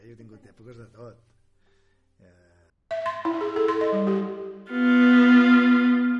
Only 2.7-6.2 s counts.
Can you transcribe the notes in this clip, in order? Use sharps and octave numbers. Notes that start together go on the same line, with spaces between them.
E5
C6
E4
G#4
A4
C6
D#5
G3
G4
B3 F4